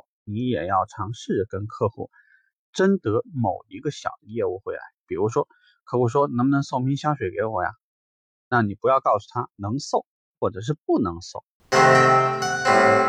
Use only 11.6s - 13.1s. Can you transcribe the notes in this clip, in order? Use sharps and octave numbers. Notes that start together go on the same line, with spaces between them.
C3 D#3 A3 C4 F#5
G5
F#5
A2 G3 C4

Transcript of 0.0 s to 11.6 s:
你也要尝试着跟客户争得某一个小的业务回来。比如说，客户说能不能送瓶香水给我呀？那你不要告诉他能送或者是不能送，